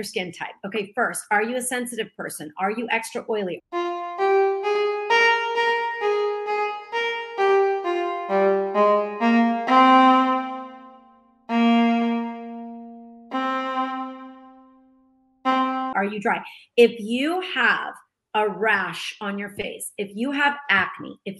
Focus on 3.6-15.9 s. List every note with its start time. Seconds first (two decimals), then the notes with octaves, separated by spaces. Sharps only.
3.73 F4
4.19 G4
4.64 G#4
5.10 A#4
5.56 A#4
6.02 G#4
6.47 G#4
6.93 A#4
7.38 G4
7.84 F4
8.29 G3
8.75 G#3
9.21 A#3
9.67 C4
11.49 A#3
13.32 C4
15.45 C4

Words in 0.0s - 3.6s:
skin type. Okay, first, are you a sensitive person? Are you extra oily?